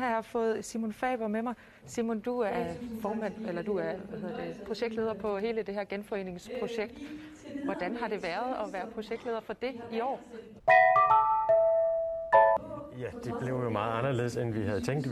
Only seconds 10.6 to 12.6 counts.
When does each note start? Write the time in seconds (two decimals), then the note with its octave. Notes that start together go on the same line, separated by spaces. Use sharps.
10.68 E5 F#5 B5 A#6 B6 D#7
10.96 D6
11.10 A5 E6
11.49 E5
12.33 C#5 E5 A5 B5 A6